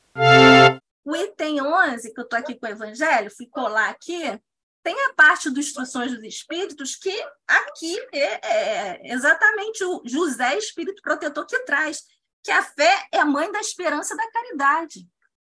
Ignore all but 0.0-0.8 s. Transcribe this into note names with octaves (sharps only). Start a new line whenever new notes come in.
C3 A4 F5